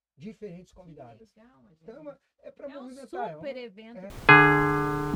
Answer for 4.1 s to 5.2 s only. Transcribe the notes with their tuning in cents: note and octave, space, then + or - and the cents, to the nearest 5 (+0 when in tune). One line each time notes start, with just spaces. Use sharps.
D3 +20 G#4 +0 G#5 +0